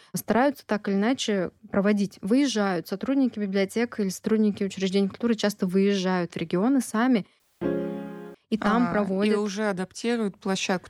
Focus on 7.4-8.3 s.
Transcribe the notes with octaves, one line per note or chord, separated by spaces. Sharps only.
F3 G#3 C#4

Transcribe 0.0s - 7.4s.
стараются так или иначе проводить. Выезжают сотрудники библиотек или сотрудники учреждений культуры часто выезжают в регионы сами